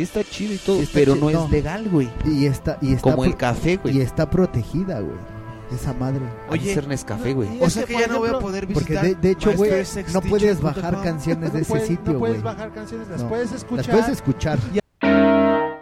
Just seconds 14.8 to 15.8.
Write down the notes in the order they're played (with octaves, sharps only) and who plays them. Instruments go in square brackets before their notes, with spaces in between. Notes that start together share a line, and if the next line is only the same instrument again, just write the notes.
[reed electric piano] E2 G#3 C#4 [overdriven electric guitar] D#3 [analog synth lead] A#4 [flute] E5